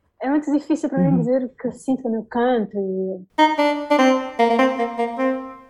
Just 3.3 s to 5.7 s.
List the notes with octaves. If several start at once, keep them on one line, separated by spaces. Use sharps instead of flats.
D#4
D4
D4
C4
A#3
A#3
C4
A#3
A#3
C4